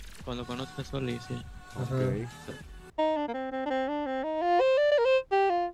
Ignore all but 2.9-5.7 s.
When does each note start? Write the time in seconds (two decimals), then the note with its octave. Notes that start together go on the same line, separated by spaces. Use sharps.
2.98 D#4
3.17 D4
3.28 A#3
3.34 C4
3.52 C4
3.66 D4
3.70 C4
3.88 D4
4.06 C4
4.24 D#4
4.42 F4
4.60 C5
4.78 D5
4.92 D5
4.98 A#4
5.05 C5
5.32 G4
5.50 F4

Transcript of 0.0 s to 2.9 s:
Cuando conoce a Soli, sí. Ok.